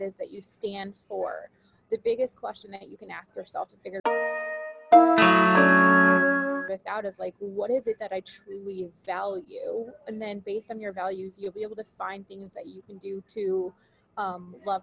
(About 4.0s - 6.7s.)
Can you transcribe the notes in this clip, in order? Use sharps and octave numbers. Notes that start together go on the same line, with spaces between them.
A#3 A#4 D#5
A#3 D#4 E4 F5 E6
F#3 A3 D#6
D3 C#4 D5 G#6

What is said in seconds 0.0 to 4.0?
is that you stand for. The biggest question that you can ask yourself to figure